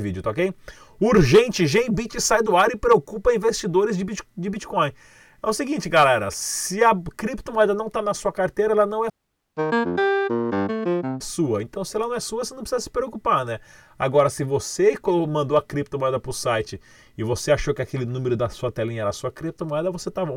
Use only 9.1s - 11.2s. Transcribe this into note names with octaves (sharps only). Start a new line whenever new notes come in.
D#3
A#3
F2
G4
A#2
G2
A3
F3
C3